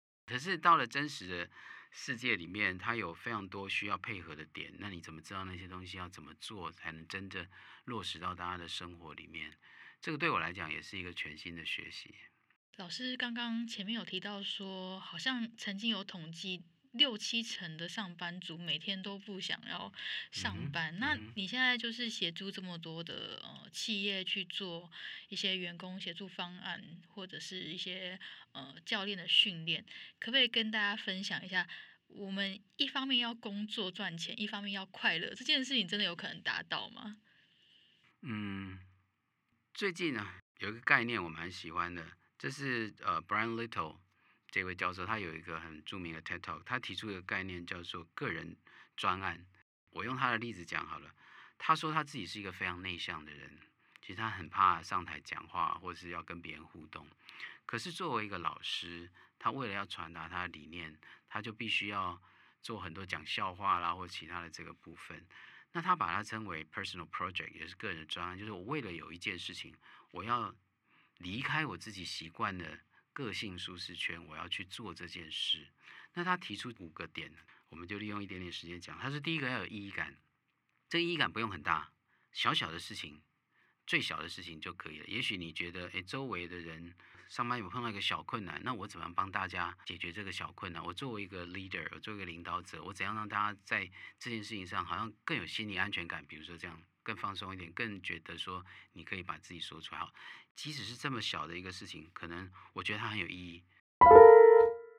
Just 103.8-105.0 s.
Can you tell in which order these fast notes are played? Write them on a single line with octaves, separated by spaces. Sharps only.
B5 F5 A4 A#4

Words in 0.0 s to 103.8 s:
可是到了真实的世界里面，它有非常多需要配合的点，那你怎么知道那些东西要怎么做才能真正落实到大家的生活里面？这个对我来讲也是一个全新的学习。老师刚刚前面有提到说，好像曾经有统计，六七成的上班族每天都不想要上班。嗯、那你现在就是协助这么多的呃企业去做一些员工协助方案，或者是一些呃教练的训练，可不可以跟大家分享一下？我们一方面要工作赚钱，一方面要快乐，这件事情真的有可能达到吗？嗯。最近呢，有一个概念我蛮喜欢的，这是呃 Brian Little 这位教授，他有一个很著名的 TED Talk，他提出一个概念叫做个人 专案。我用他的例子讲好了，他说他自己是一个非常内向的人，其实他很怕上台讲话或是要跟别人互动。可是作为一个老师，他为了要传达他的理念，他就必须要做很多讲笑话啦或其他的这个部分。那他把它称为 personal project，也是个人的专案，就是我为了有一件事情，我要离开我自己习惯的个性舒适圈，我要去做这件事。那他提出五个点，我们就利用一点点时间讲。他是第一个要有意义感，这个意义感不用很大，小小的事情，最小的事情就可以了。也许你觉得，诶，周围的人。上班有碰到一个小困难，那我怎么样帮大家解决这个小困难？我作为一个 leader，我作为一个领导者，我怎样让大家在这件事情上好像更有心理安全感？比如说这样更放松一点，更觉得说你可以把自己说出来。好，即使是这么小的一个事情，可能我觉得它很有意义，